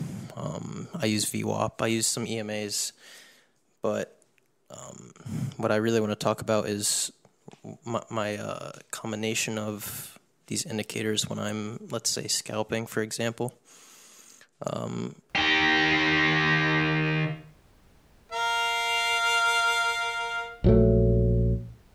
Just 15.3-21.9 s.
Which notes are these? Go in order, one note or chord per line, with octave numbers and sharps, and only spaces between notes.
D#3 G4
A#4 F5
A#1 F#3 A3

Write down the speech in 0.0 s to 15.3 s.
Um, I use VWAP. I use some EMAs. But um, what I really want to talk about is my, my uh, combination of these indicators when I'm, let's say, scalping, for example. Um,